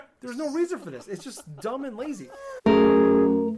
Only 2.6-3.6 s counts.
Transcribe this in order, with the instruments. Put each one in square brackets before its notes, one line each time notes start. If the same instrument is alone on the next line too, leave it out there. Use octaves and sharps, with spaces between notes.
[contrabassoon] F#2 [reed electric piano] A3 [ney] G#4 [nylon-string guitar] A#4